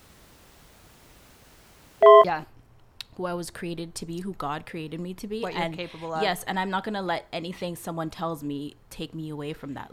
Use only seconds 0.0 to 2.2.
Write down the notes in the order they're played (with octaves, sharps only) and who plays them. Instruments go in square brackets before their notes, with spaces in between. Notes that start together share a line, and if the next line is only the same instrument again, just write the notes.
[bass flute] G#4 [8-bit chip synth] E5 C6